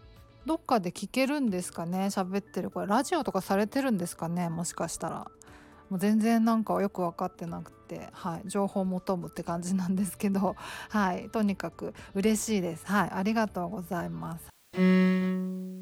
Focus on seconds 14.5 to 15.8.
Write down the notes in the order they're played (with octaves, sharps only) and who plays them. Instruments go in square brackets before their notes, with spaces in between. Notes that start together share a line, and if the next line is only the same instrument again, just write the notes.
[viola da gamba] F#3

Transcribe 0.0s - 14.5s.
どっかで聞けるんですかね？喋ってるこれラジオとかされてるんですかね？もしかしたら。もう全然なんかよく分かってなくて、はい、情報求むって感じなんですけど、はい、とにかく嬉しいです。はい、ありがとうございます。